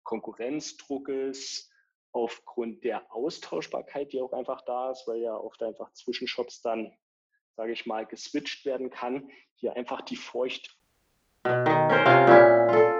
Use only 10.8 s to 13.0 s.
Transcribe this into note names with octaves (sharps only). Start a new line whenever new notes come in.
B2
D#3
C#4 A#4 C5
C3 C#4 F4 F5
A#2 C#4 E4
F4 A4